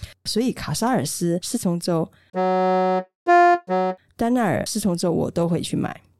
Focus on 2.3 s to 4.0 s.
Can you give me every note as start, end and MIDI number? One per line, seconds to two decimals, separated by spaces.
2.35 2.98 54
3.28 3.54 65
3.69 3.90 54